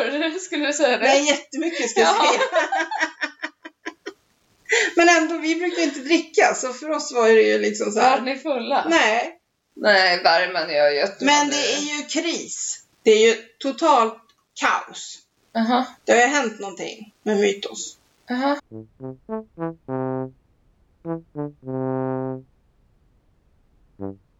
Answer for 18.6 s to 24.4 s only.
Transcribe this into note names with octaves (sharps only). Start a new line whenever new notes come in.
A2
C3
A3
E3
C3
E3
D3
C3
G2